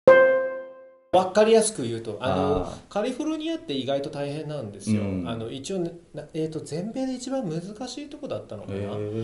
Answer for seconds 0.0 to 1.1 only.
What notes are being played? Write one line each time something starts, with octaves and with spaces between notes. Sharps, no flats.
C5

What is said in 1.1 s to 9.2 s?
分かりやすく言うと。あのカリフォルニアって意外と大変なんですよ、うん、あの一応、ね、えーと、全米で一番難しいとこだったのかな。